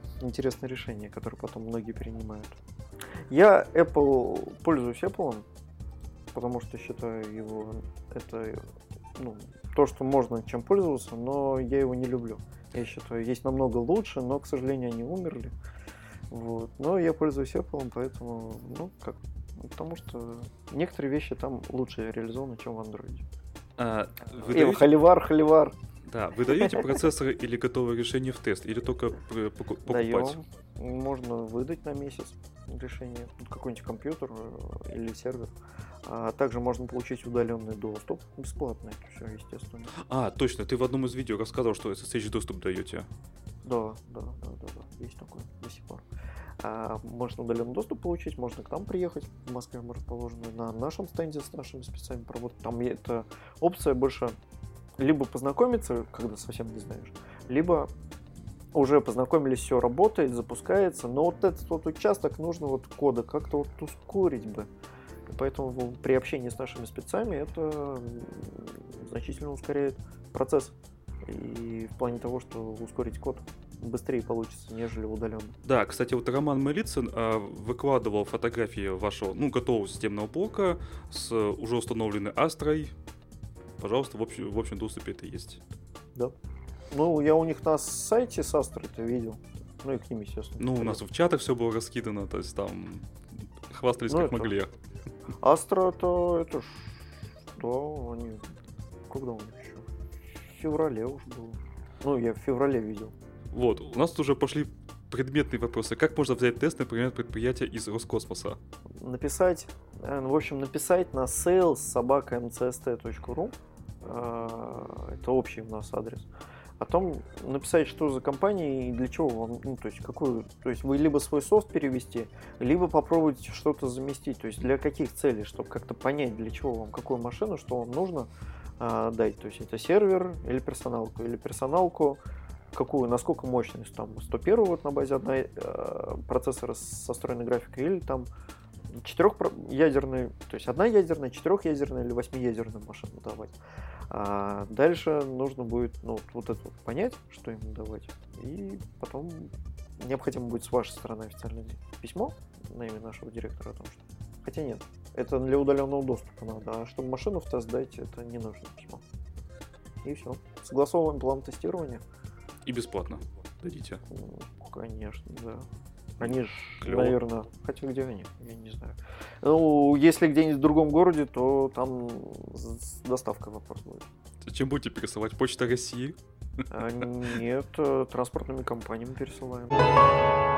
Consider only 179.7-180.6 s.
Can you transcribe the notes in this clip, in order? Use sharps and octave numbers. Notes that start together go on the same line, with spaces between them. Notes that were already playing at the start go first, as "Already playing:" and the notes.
Already playing: D2 C#3 G#4 A4 G#5 A5
B4 B5
C#5 C#6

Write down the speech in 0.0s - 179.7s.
интересные решения, которые потом многие перенимают. Я Apple пользуюсь Apple, потому что считаю его это ну, то, что можно чем пользоваться, но я его не люблю. Я считаю, есть намного лучше, но, к сожалению, они умерли. Вот. Но я пользуюсь Apple, поэтому, ну, как, потому что некоторые вещи там лучше реализованы, чем в Android. А, вы Э, даете- холивар, холивар. Да, вы даете процессоры или готовые решения в тест, или только поку- покупать? Даем. Можно выдать на месяц решение, ну, какой-нибудь компьютер э, или сервер. А также можно получить удаленный доступ бесплатно, это все, естественно. А, точно, ты в одном из видео рассказывал, что SSH доступ даете. Да, да, да, да, да, есть такое до сих пор. А, можно удаленный доступ получить, можно к нам приехать, в Москве мы расположены, на нашем стенде с нашими спецами поработать. Там эта опция больше либо познакомиться, когда совсем не знаешь, либо уже познакомились, все работает, запускается, но вот этот вот участок нужно вот кода как-то вот ускорить бы. И поэтому при общении с нашими спецами это значительно ускоряет процесс. И в плане того, что ускорить код быстрее получится, нежели удаленно. Да, кстати, вот Роман Мелицын а, выкладывал фотографии вашего, ну, готового системного блока с уже установленной Астрой. Пожалуйста, в, общем- в общем доступе это есть. Да. Ну, я у них на сайте с Астрой это видел. Ну и к ним, естественно. Ну, у нас в чатах все было раскидано, то есть там хвастались Ну, как это- могли. Астра то это ж... Да, они... Когда у них еще? Феврале уж было. Ну, я в феврале видел. Вот, у нас уже пошли предметные вопросы. Как можно взять тест, например, предприятия из Роскосмоса? Написать, э, в общем, написать на sales собака mcst.ru э, это общий у нас адрес. Потом написать, что за компания и для чего вам, ну, то есть какую, то есть вы либо свой софт перевести, либо попробовать что-то заместить, то есть для каких целей, чтобы как-то понять, для чего вам, какую машину, что вам нужно дать, то есть это сервер или персоналку, или персоналку, какую, насколько мощность, там 101 вот на базе одной э, процессора со встроенной графикой, или там четырехъядерный, то есть одна ядерная, четырехъядерная или восьмиядерную машину давать. А дальше нужно будет ну, вот это вот понять, что им давать, и потом необходимо будет с вашей стороны официальное письмо на имя нашего директора о том, что... Хотя нет, это для удаленного доступа надо, а чтобы машину в тест дать, это не нужно письмо. И все. Согласовываем план тестирования. И бесплатно дадите. Ну, Конечно, да. Они же, наверное, хотя где они, я не знаю. Ну, если где-нибудь в другом городе, то там с доставкой вопрос будет. Чем будете пересылать? Почта России? А нет, э, транспортными компаниями пересылаем.